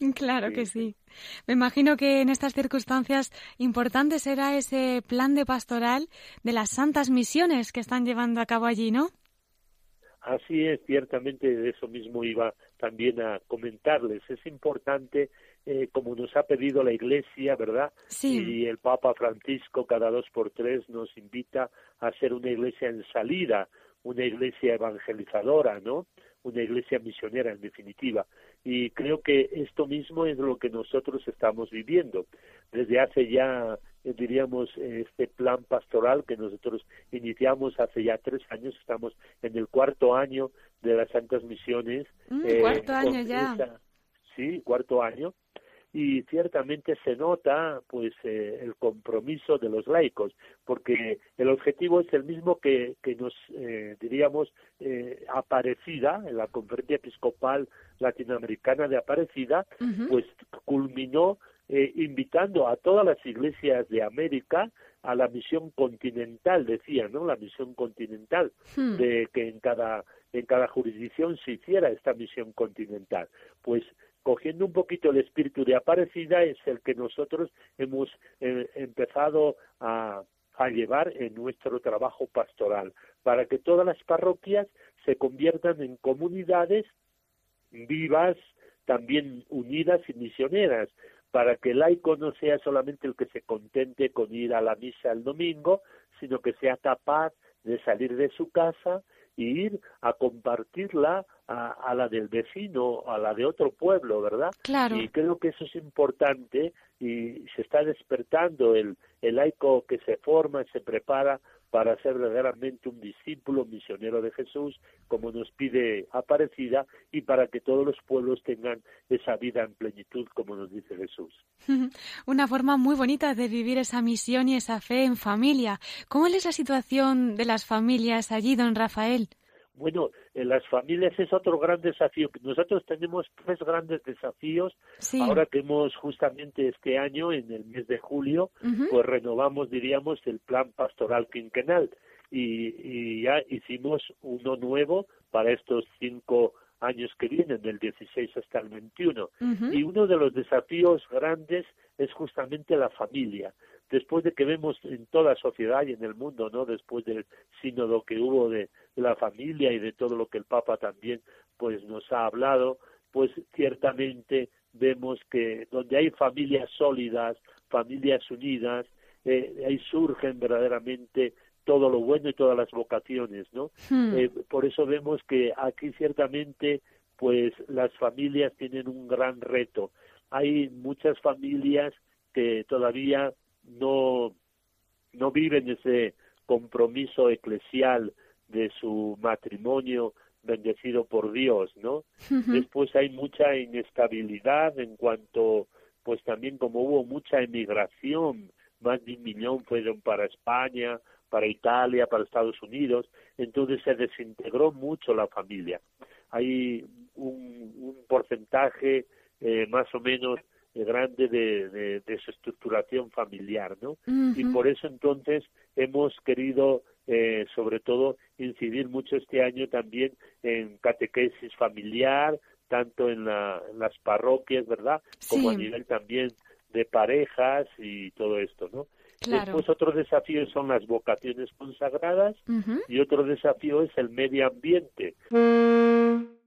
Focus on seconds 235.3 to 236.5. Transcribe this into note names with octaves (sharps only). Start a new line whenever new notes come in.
A#3